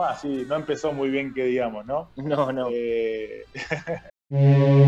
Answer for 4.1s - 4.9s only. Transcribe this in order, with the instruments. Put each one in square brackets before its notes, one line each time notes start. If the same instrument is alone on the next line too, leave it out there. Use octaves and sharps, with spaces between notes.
[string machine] C#3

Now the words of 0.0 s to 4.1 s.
Así no empezó muy bien que digamos, ¿no? No, no. Eh,